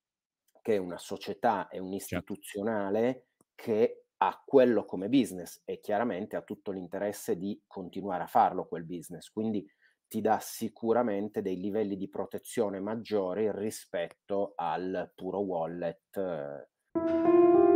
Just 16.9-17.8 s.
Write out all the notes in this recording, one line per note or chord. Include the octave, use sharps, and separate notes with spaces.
E4
F4
G4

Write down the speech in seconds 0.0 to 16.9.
che è una società e un istituzionale che ha quello come business e chiaramente ha tutto l'interesse di continuare a farlo quel business. Quindi ti dà sicuramente dei livelli di protezione maggiori rispetto al puro wallet eh,